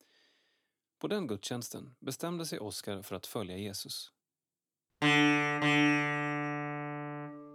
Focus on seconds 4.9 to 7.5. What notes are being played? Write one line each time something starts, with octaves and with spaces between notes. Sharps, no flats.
D3
D3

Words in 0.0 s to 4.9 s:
På den gudstjänsten bestämde sig Oskar för att följa Jesus.